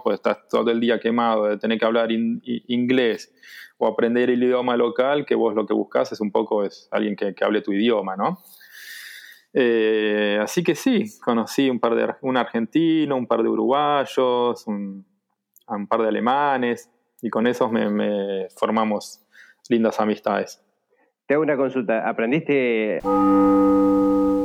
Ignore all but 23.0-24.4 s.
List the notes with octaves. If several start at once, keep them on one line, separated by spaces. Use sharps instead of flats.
G3 D4 B4 G#5 A#5 D#6